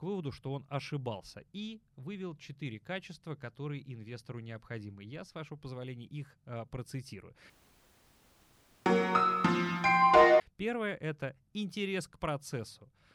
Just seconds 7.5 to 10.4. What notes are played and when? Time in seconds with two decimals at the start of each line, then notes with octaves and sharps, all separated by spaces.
8.86 F#3 A#3
9.15 D#6 E6
9.44 F3
9.84 G5 C6 C7
10.14 F4 F#4 A#4 D#5